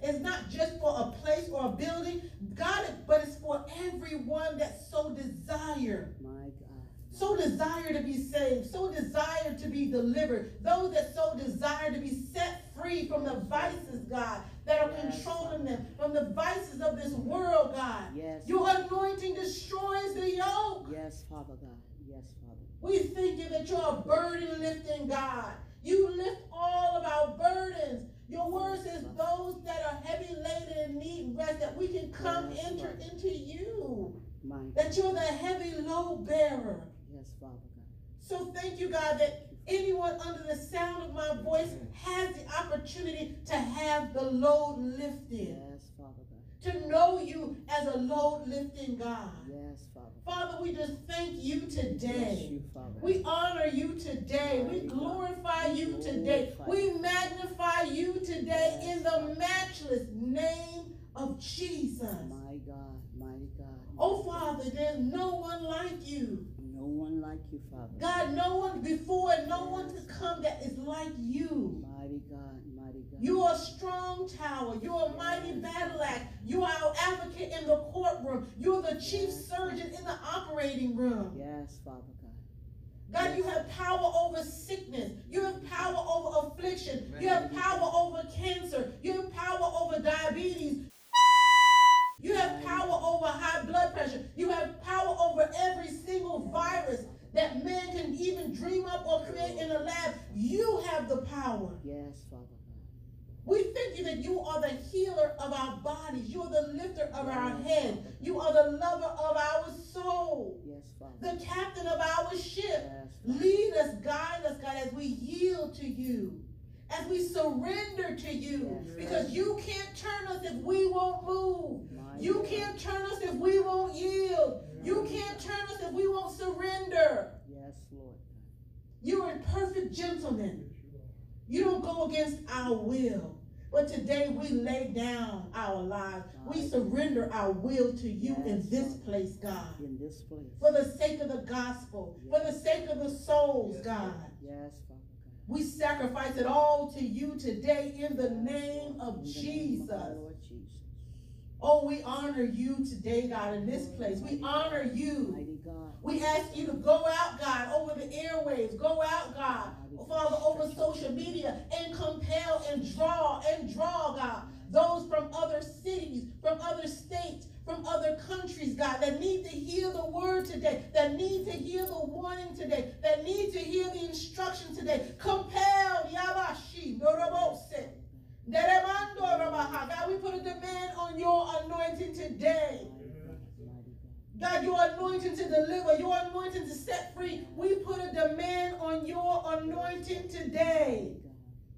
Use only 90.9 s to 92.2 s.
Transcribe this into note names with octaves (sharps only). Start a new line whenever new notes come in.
B5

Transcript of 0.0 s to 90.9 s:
It's not just for a place or a building, God, but it's for everyone that so desire My God. So desire to be saved, so desire to be delivered, those that so desire to be set free from the vices, God, that are Yes. controlling them, from the vices of this world, God. Yes. Your anointing destroys the yoke. Yes, Father God. Yes, Father. We thank you that you're a burden lifting God. You lift all of our burdens. Your word says those that are heavy laden and need rest, that we can come Yes, enter into you. My That you're the heavy load bearer. Yes, Father God. So thank you, God, that anyone under the sound of my voice has the opportunity to have the load lifted, Yes, Father God. to know you as a load lifting God. Yes, Father. Father, we just thank you today. you, Father. We honor you today. We glorify you today. We magnify you today in the matchless name of Jesus. My God. Mighty God. Oh, Father, there's no one like you. No one like you, Father. God, no one before and no one to come that is like you. Mighty God. Mighty God. You are a strong tower. You're a mighty battle axe. You are our advocate in the courtroom. You're the chief surgeon in the operating room. Yes, Father God. God, you have power over sickness. You have power over affliction. You have power over cancer. You have power over diabetes.